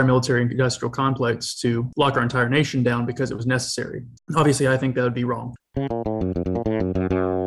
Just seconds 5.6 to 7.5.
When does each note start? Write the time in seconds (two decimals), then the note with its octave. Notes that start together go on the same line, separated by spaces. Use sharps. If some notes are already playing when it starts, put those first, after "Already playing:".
5.77 C#3
5.90 A#2
6.06 A2
6.21 F#2
6.36 F2
6.46 F#2
6.55 A#2
6.66 A2
6.80 F#2
6.95 F#2
7.10 F#2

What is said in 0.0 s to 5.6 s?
military industrial complex to lock our entire nation down because it was necessary. Obviously, I think that would be wrong.